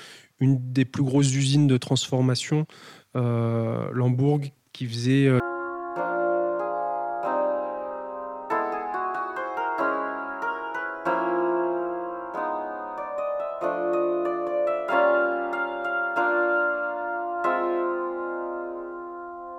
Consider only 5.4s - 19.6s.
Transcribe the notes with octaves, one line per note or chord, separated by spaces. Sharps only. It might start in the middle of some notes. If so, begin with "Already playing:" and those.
Already playing: C#4 F4
F3 A#3 D4 F4
G#4
G3 C4 D#4
G#3 B3 E4 A4
G#4
F#4
F#4
C5
A#4
G#3 C#4 E4
A#4
B4
F3 A#3 C#4 E4 C5
G#3 B3 D#4
D5
D#5
E5
F3 A3 D4 D#5
D#5
D5
D5
E5
G3 A#3 C#4 F4 F5
F5
F5
A#3 D4 F4 F5
G#3 C4 F4 E5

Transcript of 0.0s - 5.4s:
une des plus grosses usines de transformation, Lambourg, qui faisait